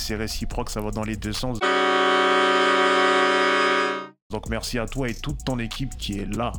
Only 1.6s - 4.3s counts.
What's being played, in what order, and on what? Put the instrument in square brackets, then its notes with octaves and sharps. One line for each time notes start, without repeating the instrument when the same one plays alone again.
[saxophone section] C#3 G3 D#4 F#4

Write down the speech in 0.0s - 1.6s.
C'est réciproque, ça va dans les deux sens.